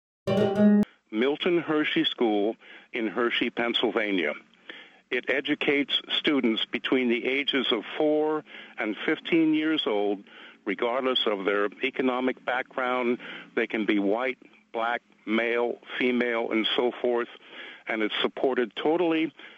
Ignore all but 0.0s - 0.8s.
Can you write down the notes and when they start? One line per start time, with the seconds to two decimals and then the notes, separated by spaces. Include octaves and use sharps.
0.27 G3
0.37 G#3
0.41 G3
0.55 G#3